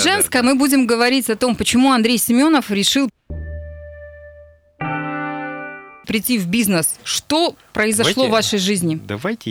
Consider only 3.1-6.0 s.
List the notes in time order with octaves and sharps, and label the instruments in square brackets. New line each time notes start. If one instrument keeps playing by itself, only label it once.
[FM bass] D#2 [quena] D5
[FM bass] D#3 [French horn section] C4 D4 [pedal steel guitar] G4 A4 [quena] F#6